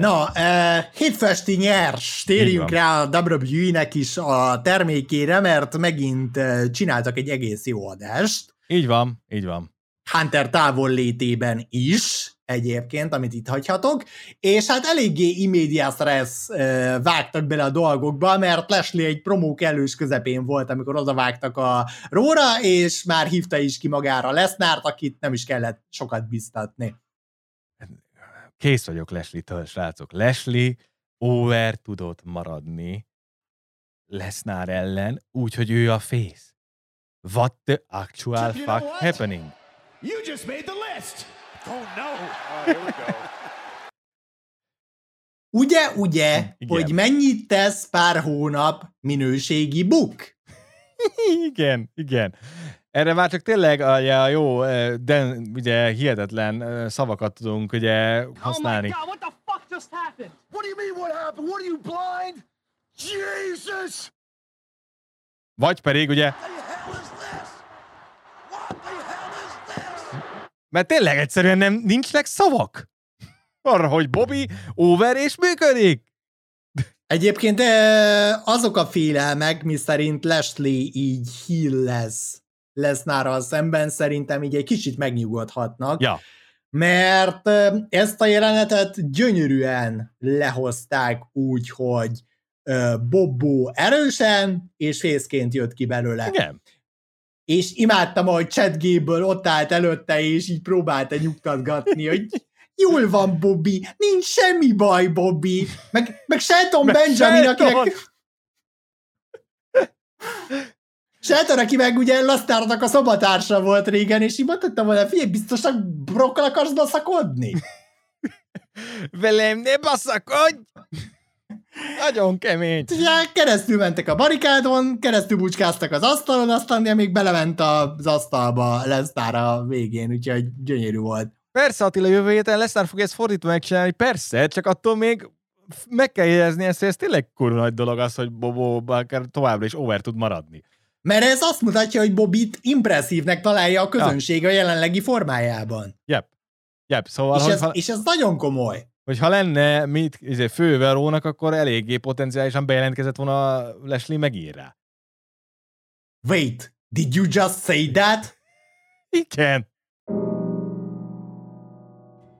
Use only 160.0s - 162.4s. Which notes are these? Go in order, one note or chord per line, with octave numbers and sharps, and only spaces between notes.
B2 F3 G3 G#3 D#4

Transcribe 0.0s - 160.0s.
Na, uh, hétfesti nyers, térjünk rá a WWE-nek is a termékére, mert megint uh, csináltak egy egész jó adást. Így van, így van. Hunter távol létében is, egyébként, amit itt hagyhatok, és hát eléggé immédiás stressz uh, vágtak bele a dolgokba, mert Leslie egy promó kellős közepén volt, amikor odavágtak a Róra, és már hívta is ki magára Lesznárt, akit nem is kellett sokat biztatni kész vagyok Leslie-től, srácok. Leslie over tudott maradni Lesnar ellen, úgyhogy ő a face. What the actual fuck you know happening? You just made the list! Oh no! Oh, here we go. Ugye, ugye, Igen. hogy mennyit tesz pár hónap minőségi buk? igen, igen. Erre már csak tényleg a, a jó, de ugye hihetetlen szavakat tudunk ugye használni. Oh my God, what the fuck just happened? What do you mean what happened? What are you blind? Jesus! Vagy pedig ugye... Mert tényleg egyszerűen nem nincsnek szavak arra, hogy Bobby over és működik. Egyébként azok a félelmek, mi szerint Leslie így heal lesz Lesnárral szemben szerintem így egy kicsit megnyugodhatnak. Ja. Mert ezt a jelenetet gyönyörűen lehozták úgy, hogy Bobbó erősen és fészként jött ki belőle. Igen. És imádtam, hogy Chad Gable ott állt előtte, és így próbálta nyugtatgatni, hogy jól van, Bobby, nincs semmi baj, Bobby. Meg, meg Shelton Benjamin, akinek... Shelton, aki meg ugye Lasztárnak a szobatársa volt régen, és így mondhattam volna, figyelj, biztosan brokkal akarsz baszakodni? Velem ne baszakodj! Nagyon kemény. Ugye keresztül mentek a barikádon, keresztül bucskáztak az asztalon, aztán még belement az asztalba Lesztár a végén, úgyhogy gyönyörű volt. Persze, Attila, jövő héten Lesztár fog ezt fordítva megcsinálni, persze, csak attól még meg kell jegyezni ezt, hogy ez tényleg kurva nagy dolog az, hogy Bobo továbbra is over tud maradni. Mert ez azt mutatja, hogy Bobit impresszívnek találja a közönség ja. a jelenlegi formájában. Yep. Jep, szóval, és, ez, ha, és ez nagyon komoly. hogyha lenne mit izé, főverónak, akkor eléggé potenciálisan bejelentkezett volna Leslie megír rá. Wait, did you just say that? Igen,